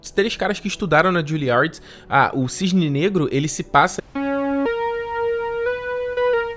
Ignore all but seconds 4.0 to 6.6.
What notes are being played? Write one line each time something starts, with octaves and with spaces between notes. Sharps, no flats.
C#4
A#4
B4
B4
A#4